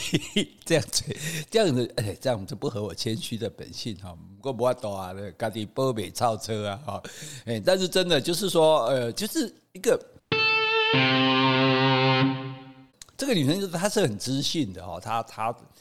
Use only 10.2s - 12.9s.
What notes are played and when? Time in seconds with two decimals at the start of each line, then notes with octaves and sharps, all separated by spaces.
10.32 A4
10.94 C3